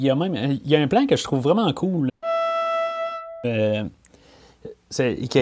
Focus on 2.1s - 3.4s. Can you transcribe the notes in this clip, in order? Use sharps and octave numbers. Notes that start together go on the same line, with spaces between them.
E5